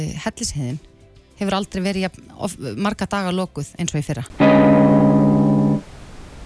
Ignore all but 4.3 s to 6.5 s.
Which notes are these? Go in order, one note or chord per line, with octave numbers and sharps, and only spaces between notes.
D3 G3 G#3 C#4 B4 D#5